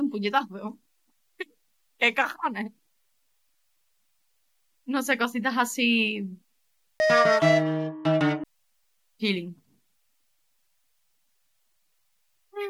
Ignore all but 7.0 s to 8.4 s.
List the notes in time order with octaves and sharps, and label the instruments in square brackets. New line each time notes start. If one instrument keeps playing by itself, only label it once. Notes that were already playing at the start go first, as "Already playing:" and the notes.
Already playing: [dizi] D#5
[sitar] A#3
A3
[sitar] D#3 [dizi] E5
[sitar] D#3
D3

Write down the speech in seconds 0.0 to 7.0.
un puñetazo. ¿Qué cojones? No sé, cositas así.